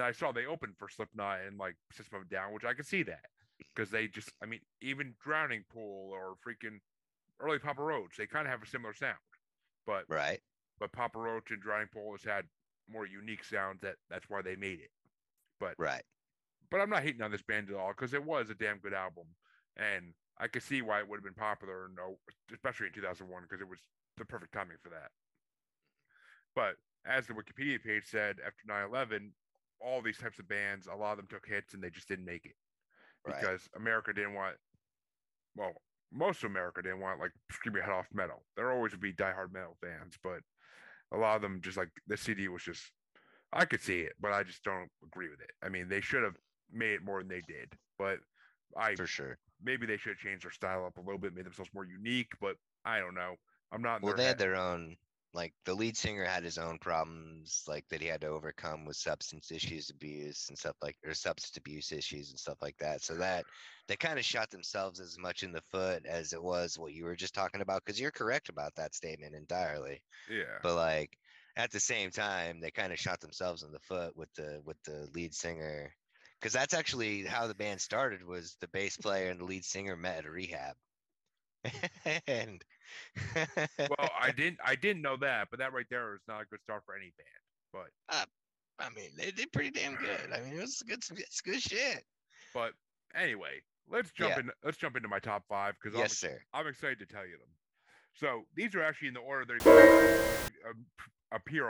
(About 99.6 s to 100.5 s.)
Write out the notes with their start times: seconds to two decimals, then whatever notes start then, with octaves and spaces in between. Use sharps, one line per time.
99.66 E4 A#4 C5 C#5 D#5 B5
99.77 G6 A#6 C7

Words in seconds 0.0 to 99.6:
I saw they opened for Slipknot and like System of a Down, which I could see that because they just, I mean, even Drowning Pool or freaking early Papa Roach, they kind of have a similar sound, but Right. but Papa Roach and Drowning Pool has had more unique sounds that that's why they made it. But Right. but I'm not hating on this band at all because it was a damn good album, and I could see why it would have been popular. No, especially in 2001 because it was the perfect timing for that. But as the Wikipedia page said, after 9/11, all these types of bands, a lot of them took hits and they just didn't make it Right. because America didn't want. Well, most of America didn't want like scream your head off metal. There always would be diehard metal fans, but a lot of them just like the CD was just. I could see it, but I just don't agree with it. I mean, they should have made it more than they did, but I For sure. maybe they should have changed their style up a little bit, made themselves more unique. But I don't know. I'm not. In Well, they had their own like the lead singer had his own problems like that he had to overcome with substance issues abuse and stuff like or substance abuse issues and stuff like that. So that they kind of shot themselves as much in the foot as it was what you were just talking about because you're correct about that statement entirely. Yeah. but like at the same time they kind of shot themselves in the foot with the with the lead singer because that's actually how the band started was the bass player and the lead singer met at a rehab and well, I didn't I didn't know that, but that right there is not a good start for any band. But I mean, they did pretty damn good. I mean, it was good. It's good shit. but anyway, let's jump Yeah. in. Let's jump into my top five because Yes, sir. I'm, I'm excited to tell you them. So these are actually in the order